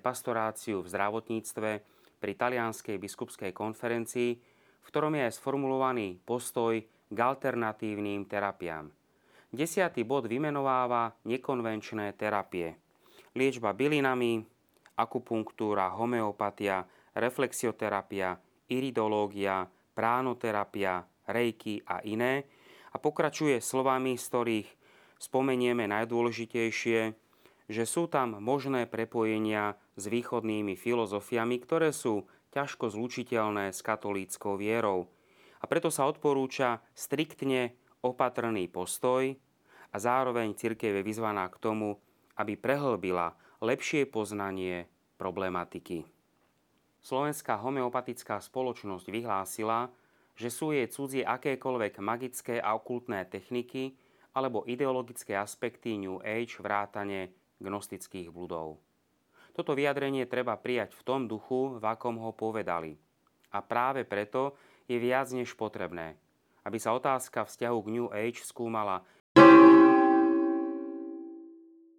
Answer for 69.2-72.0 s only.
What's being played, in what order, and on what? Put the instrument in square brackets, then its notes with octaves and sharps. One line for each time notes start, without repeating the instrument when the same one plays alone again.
[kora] C4 C#4 G4 [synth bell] E4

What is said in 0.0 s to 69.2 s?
pastoráciu v zdravotníctve pri talianskej biskupskej konferencii, v ktorom je sformulovaný postoj k alternatívnym terapiám. Desiatý bod vymenováva nekonvenčné terapie. Liečba bylinami, akupunktúra, homeopatia, reflexioterapia, iridológia, pránoterapia, rejky a iné a pokračuje slovami, z ktorých spomenieme najdôležitejšie, že sú tam možné prepojenia s východnými filozofiami, ktoré sú ťažko zlučiteľné s katolíckou vierou. A preto sa odporúča striktne opatrný postoj a zároveň cirkev je vyzvaná k tomu, aby prehlbila lepšie poznanie problematiky. Slovenská homeopatická spoločnosť vyhlásila, že sú jej cudzie akékoľvek magické a okultné techniky alebo ideologické aspekty New Age vrátane gnostických bludov. Toto vyjadrenie treba prijať v tom duchu, v akom ho povedali. A práve preto je viac než potrebné, aby sa otázka vzťahu k New Age skúmala